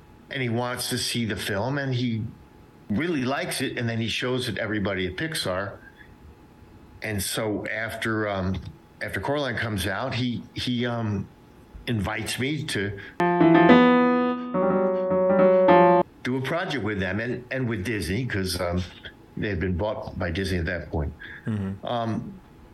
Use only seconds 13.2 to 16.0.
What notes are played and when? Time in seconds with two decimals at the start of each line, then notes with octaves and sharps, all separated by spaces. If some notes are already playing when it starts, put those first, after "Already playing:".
Already playing: F3
13.40 E3
13.54 F3
13.69 B3
14.54 F#3
14.62 G3
14.70 F#3
15.10 F#3
15.29 G3
15.39 F#3
15.68 F3